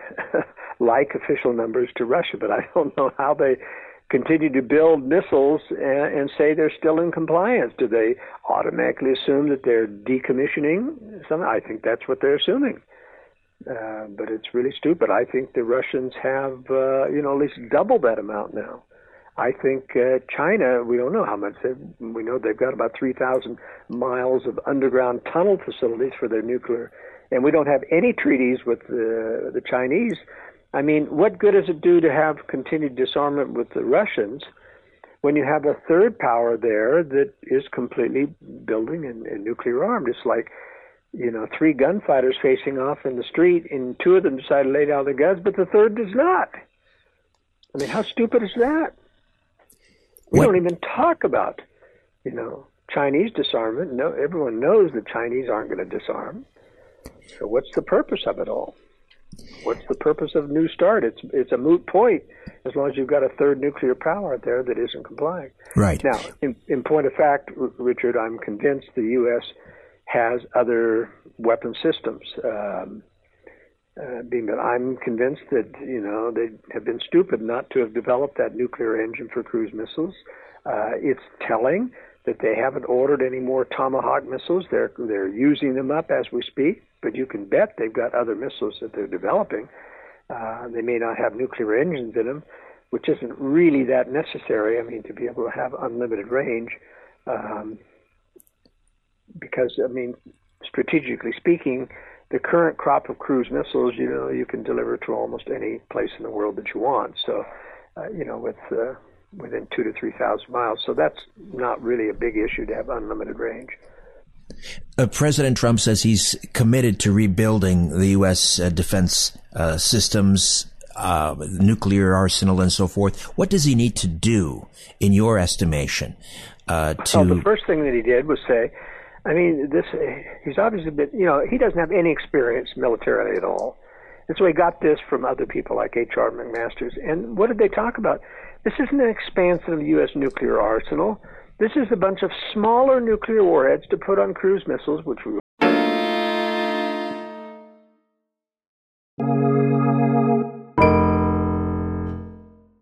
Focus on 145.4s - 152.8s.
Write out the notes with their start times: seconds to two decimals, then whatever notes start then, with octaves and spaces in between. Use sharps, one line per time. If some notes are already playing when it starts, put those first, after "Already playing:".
145.62 F#3 A3 A#3 D4 D#4 F4 A4
149.20 C#3 A#3 G#4
150.78 F1 A#4 D#5 B5 D7